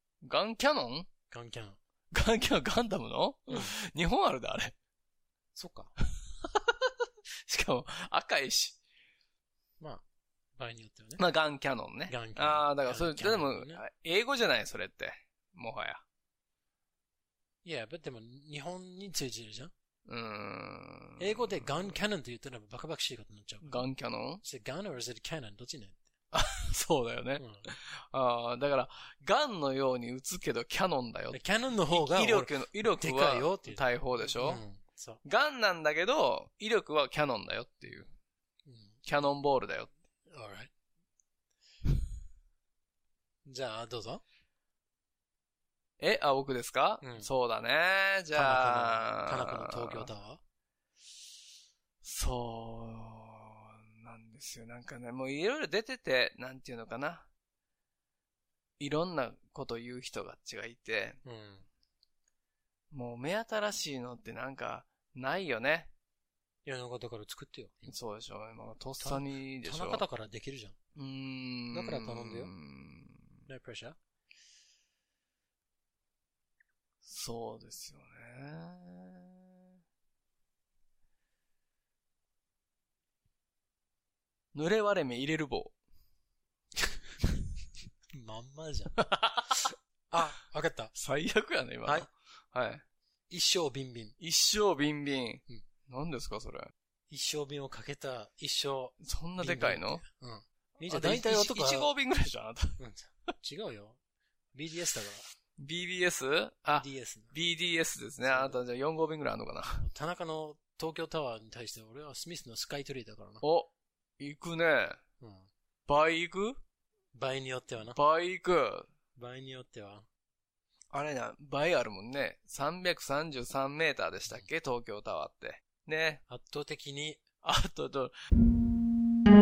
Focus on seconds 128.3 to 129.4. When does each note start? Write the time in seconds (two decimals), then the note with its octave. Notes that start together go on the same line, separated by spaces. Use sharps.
128.32 A#3
129.26 G#3